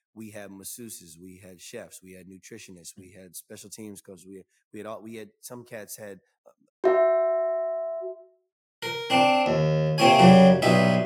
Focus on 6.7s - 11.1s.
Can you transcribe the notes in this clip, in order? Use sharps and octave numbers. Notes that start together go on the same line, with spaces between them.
F#4 E5
A#4
C4 D4
D#2
C3 A#3 C4 C#5 G#5
F#2 C#3 F#3 G3
B1 G2 D#4 E5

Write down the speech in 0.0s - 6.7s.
we had masseuses, we had chefs, we had nutritionists, we had special teams coaches, we we had all we had some cats had uh,